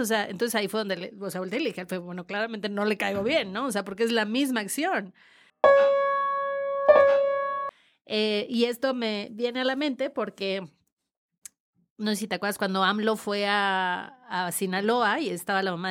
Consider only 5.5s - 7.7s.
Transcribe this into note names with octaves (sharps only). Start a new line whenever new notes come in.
C#5
D5
C#5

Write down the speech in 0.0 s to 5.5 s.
O sea, entonces ahí fue donde, le, o sea, volteé dije, bueno, claramente no le caigo bien, ¿no? O sea, porque es la misma acción.